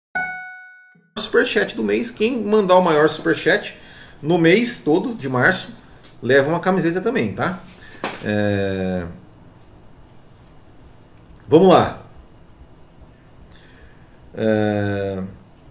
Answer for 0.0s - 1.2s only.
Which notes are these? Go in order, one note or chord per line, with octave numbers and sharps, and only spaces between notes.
F#5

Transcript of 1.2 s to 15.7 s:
superchat do mês. Quem mandar o maior superchat no mês todo de março, leva uma camiseta também, tá? É... Vamos lá. É...